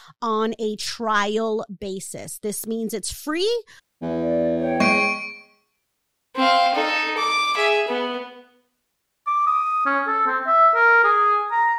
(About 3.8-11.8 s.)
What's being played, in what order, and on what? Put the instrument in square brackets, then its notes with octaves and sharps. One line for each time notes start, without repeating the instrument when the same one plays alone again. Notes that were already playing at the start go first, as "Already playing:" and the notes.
[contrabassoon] E2
[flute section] D5
C#5 G5
[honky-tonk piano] G#3 [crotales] C#6 D7
[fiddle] C4 F5
D#4 A4
D6
G#4 E5
B3
[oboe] D6
D#6
C#4
A4
C4
E5
A#4
G#4
A#5